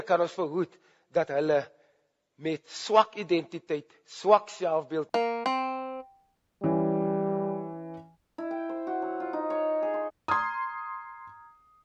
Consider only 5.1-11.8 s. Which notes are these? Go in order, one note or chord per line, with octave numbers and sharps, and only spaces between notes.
A#3
C4
E3 G3 C#4
E4
G5
C5
F#4
F#3
F4
D#4
C#5
G#4
C6
A#5 C6 D#6 F6 G#6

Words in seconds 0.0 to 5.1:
kan ons verhoed dat hulle met swak identiteit, swak selfbeeld,